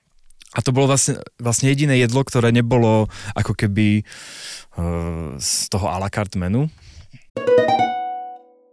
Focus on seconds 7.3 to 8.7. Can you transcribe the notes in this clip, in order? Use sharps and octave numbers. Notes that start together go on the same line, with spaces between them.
C#5
B4
D#5
G5
F#5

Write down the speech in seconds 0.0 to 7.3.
A to bolo vlastne, vlastne jediné jedlo, ktoré nebolo ako keby uh, z toho a la carte menu.